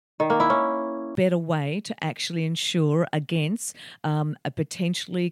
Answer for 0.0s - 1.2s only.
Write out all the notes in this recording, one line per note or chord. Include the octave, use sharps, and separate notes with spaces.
D#3
A#3
E4
C#4